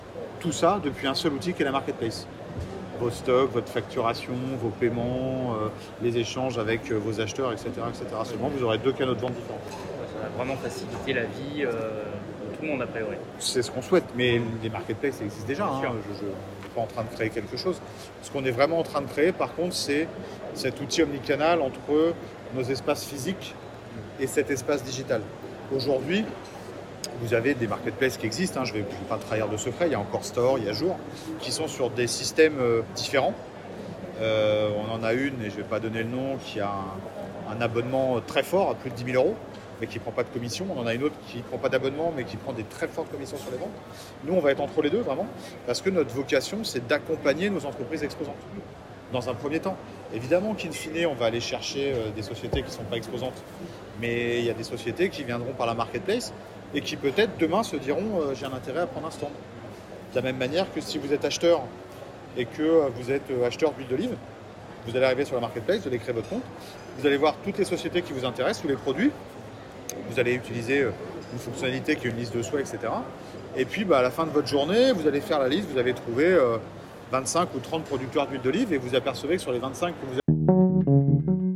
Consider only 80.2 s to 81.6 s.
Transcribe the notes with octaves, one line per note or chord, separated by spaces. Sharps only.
D#2
F#3
D#2
C#3
D#2
F#3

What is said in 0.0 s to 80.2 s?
tout ça depuis un seul outil qui est la marketplace vos stocks, votre facturation, vos paiements, euh, les échanges avec euh, vos acheteurs, etc., etc. Seulement, vous aurez deux canaux de vente différents. Vraiment faciliter la vie euh, de tout le monde, a priori. C'est ce qu'on souhaite, mais les marketplaces existent déjà. Hein. Je ne suis pas en train de créer quelque chose. Ce qu'on est vraiment en train de créer, par contre, c'est cet outil omnicanal entre nos espaces physiques et cet espace digital. Aujourd'hui, vous avez des marketplaces qui existent, hein, je ne vais pas trahir de secret, il y a encore Store, il y a Jour, qui sont sur des systèmes euh, différents. Euh, on en a une, et je ne vais pas donner le nom, qui a un, abonnement très fort, à plus de 10 000 euros, mais qui ne prend pas de commission. On en a une autre qui ne prend pas d'abonnement, mais qui prend des très fortes commissions sur les ventes. Nous, on va être entre les deux, vraiment, parce que notre vocation, c'est d'accompagner nos entreprises exposantes, dans un premier temps. Évidemment qu'in fine, on va aller chercher euh, des sociétés qui ne sont pas exposantes, mais il y a des sociétés qui viendront par la marketplace et qui peut-être demain se diront euh, j'ai un intérêt à prendre un stand. De la même manière que si vous êtes acheteur et que euh, vous êtes acheteur d'huile d'olive, vous allez arriver sur la marketplace, vous allez créer votre compte, vous allez voir toutes les sociétés qui vous intéressent, tous les produits, vous allez utiliser une fonctionnalité qui est une liste de souhaits, etc. Et puis bah, à la fin de votre journée, vous allez faire la liste, vous avez trouvé 25 ou 30 producteurs d'huile d'olive et vous apercevez que sur les 25 que vous